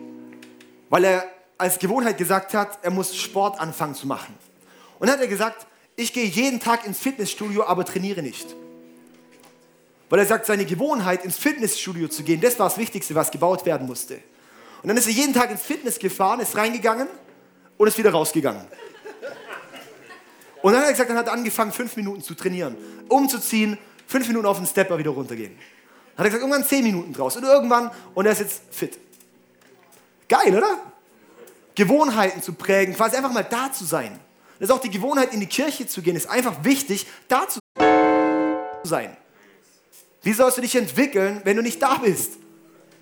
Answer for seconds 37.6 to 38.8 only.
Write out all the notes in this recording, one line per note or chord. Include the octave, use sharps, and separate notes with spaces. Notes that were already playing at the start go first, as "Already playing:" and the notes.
D#4 A4 C5 C#5 F#5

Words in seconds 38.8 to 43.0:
sein. Wie sollst du dich entwickeln, wenn du nicht da bist?